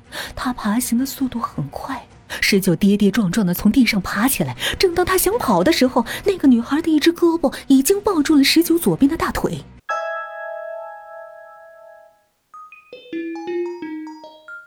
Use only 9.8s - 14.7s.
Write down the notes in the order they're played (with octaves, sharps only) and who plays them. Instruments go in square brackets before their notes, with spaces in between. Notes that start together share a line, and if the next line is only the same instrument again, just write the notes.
[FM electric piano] D#5 E5 G#5 A5 E6 G#6
[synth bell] D#6
D#7
B4
E4
G#5
F4
A#5
D#4
A#5
D#5
F6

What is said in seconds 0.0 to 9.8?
他爬行的速度很快，十九跌跌撞撞的从地上爬起来。正当他想跑的时候，那个女孩的一只胳膊已经抱住了十九左边的大腿。